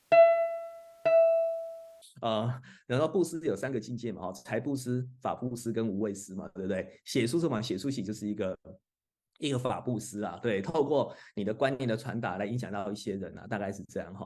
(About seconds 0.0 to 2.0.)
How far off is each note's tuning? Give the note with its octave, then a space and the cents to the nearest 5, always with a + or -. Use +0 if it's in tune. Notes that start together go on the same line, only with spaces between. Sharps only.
E5 +25
E5 +5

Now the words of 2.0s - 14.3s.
呃。啊，然后布施有三个境界嘛，哈，财布施、法布施跟无畏施嘛，对不对？写书什么？写书其实就是一个一个法布施啊，对，透过你的观念的传达来影响到一些人啊，大概是这样哈。